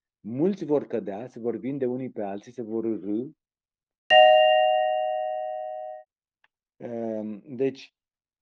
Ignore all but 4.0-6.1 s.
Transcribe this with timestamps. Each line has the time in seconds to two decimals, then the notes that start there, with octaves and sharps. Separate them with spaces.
4.10 D#5 F#5 A#6 F7